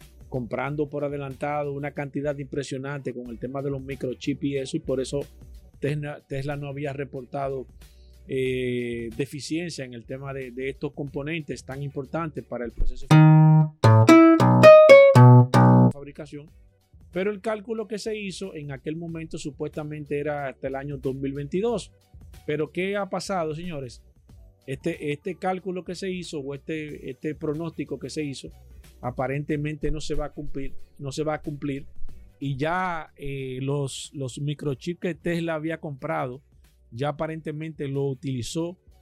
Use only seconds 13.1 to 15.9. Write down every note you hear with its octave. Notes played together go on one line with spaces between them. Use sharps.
D#3
A2
E4
B1
D#5
C#5
B2
B1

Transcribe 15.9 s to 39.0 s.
fabricación. Pero el cálculo que se hizo en aquel momento supuestamente era hasta el año 2022. Pero ¿qué ha pasado, señores? Este, este cálculo que se hizo o este, este pronóstico que se hizo aparentemente no se va a cumplir, no se va a cumplir y ya eh, los, los microchips que Tesla había comprado ya aparentemente lo utilizó